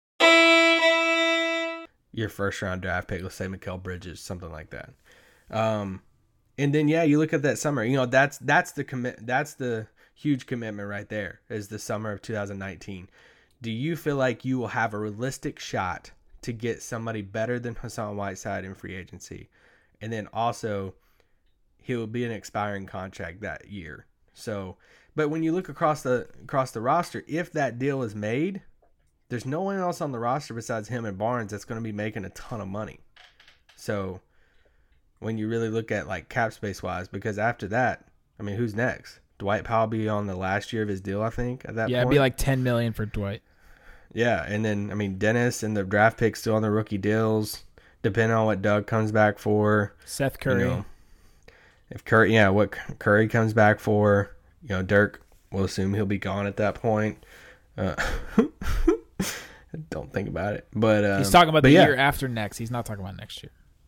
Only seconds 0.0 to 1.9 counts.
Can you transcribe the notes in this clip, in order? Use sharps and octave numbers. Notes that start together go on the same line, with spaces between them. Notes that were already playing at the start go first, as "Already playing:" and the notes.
E4
E4